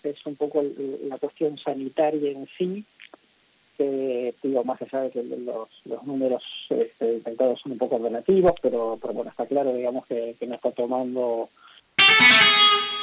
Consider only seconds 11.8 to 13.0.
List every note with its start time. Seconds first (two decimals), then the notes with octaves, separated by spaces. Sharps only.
11.99 G4
12.09 A4
12.20 B3
12.30 A3
12.40 G#4